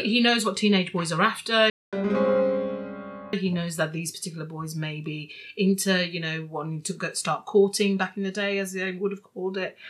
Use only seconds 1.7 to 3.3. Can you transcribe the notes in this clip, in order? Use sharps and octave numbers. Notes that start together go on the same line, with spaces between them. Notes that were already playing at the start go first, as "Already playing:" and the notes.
G3
G#3
C4
C#4
C4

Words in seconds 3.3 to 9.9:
He knows that these particular boys may be into, you know, wanting to get, start courting back in the day, as they would have called it.